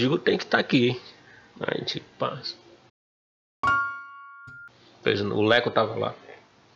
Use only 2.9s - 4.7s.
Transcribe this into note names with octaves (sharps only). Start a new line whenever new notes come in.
C#6 F6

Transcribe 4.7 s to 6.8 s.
Fez, o Leco tava lá.